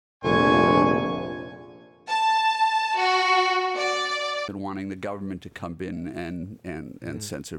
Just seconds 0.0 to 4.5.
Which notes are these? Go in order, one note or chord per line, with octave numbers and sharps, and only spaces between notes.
F1 A#1 D3 G#5 C#6
A5
F#4
D5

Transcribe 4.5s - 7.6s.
and wanting the government to come in and, and, and mm-hmm. censor